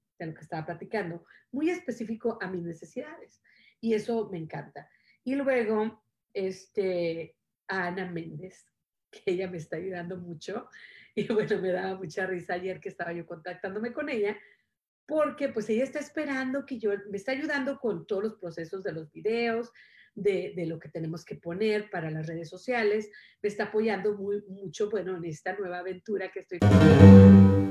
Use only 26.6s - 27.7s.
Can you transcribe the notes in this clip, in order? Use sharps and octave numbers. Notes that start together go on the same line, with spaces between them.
G#2
F#2
D#3
C#3
G2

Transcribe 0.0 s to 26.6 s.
de lo que estaba platicando, muy específico a mis necesidades. Y eso me encanta. Y luego, este, Ana Méndez, que ella me está ayudando mucho. Y bueno, me daba mucha risa ayer que estaba yo contactándome con ella, porque pues ella está esperando que yo, me está ayudando con todos los procesos de los videos, de, de, lo que tenemos que poner para las redes sociales, me está apoyando muy, mucho, bueno, en esta nueva aventura que estoy